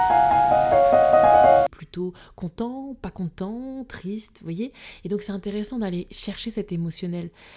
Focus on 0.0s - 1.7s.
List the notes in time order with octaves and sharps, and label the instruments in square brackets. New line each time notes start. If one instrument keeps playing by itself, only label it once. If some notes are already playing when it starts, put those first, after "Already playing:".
Already playing: [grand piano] F#5 A#5
F5 G#5
F5 G#5
D#5 F#5
C#5 F5
D#5 F#5
D#5 F#5
F5 G#5
D#5 F#5
C#5 F5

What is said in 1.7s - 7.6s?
plutôt content, pas content, triste, vous voyez? Et donc c'est intéressant d'aller chercher cet émotionnel,